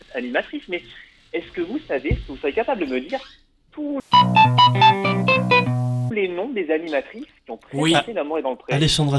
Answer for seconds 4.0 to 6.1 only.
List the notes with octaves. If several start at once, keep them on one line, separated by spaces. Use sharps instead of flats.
B1 B5
A5
B2
B5
G3
A5
B1 D5
C5
B1
B4
B2